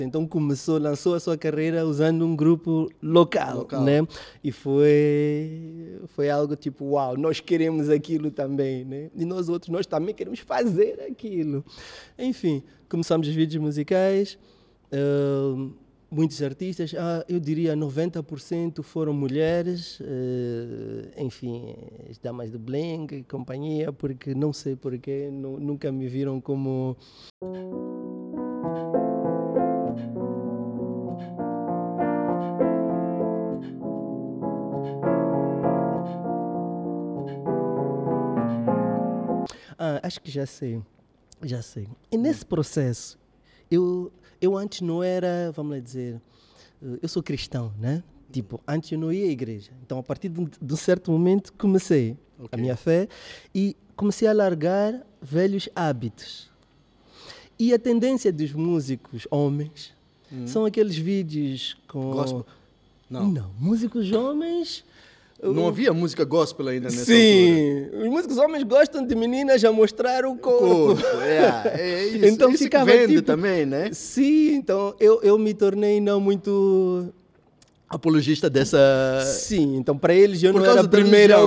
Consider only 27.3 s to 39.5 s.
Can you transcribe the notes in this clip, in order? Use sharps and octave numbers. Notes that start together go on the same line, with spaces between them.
F#3
B3 D#4
F#3
B3 D#4
E3
A3 C4 F4
E3
A3 C4 F4
A#2
F#3 B3
A#2
F#3 B3
F3
A#3 D4 F4
F3
A#3 D4 F4
F3
A3 C4 E4
F3
A3 C4 E4
C3
E3 G#3 C#4 E4
C3
E3 G#3 C#4 E4
C#3
F3 A#3 C#4 E4
C#3
F3 A#3 C#4 E4
F3
A#3 D4 F4
F3
A#3 D4 F4
C#3
E3 G3 B3
C#3
E3 G3 B3
A#2
F3 G#3 C4 F4
A#2
F3 G#3 C4 F4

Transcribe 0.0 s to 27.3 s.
Então começou, lançou a sua carreira usando um grupo local, Local. né? E foi, foi algo tipo, uau, nós queremos aquilo também, né? E nós outros, nós também queremos fazer aquilo. Enfim, começamos os vídeos musicais. ah, muitos artistas, ah, eu diria 90% foram mulheres, eh, enfim, as damas do Bling e companhia, porque não sei porquê, nu- nunca me viram como.